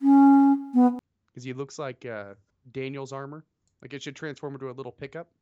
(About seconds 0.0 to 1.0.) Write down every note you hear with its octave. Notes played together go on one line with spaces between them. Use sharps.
C#4
B3